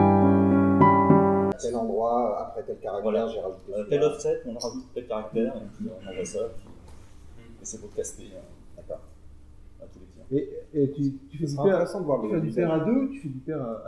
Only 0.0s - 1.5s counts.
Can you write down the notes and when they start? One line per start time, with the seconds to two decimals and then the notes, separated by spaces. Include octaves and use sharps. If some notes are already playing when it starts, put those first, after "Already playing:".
Already playing: G2 G3 E4 G5 G#5
0.22 C#4
0.51 C#4
0.80 G3 B5
1.10 G3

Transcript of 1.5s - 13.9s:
tel endroit, après tel caractère, Voilà. j'ai rajouté Euh, tel offset, on rajoute tel caractère, et puis on envoie ça, puis c'est broadcasté euh, D'accord. à tous les clients. Et, et tu, tu fais Ce du pair, intéressant de voir tu fais du pair à deux, tu fais du pair à,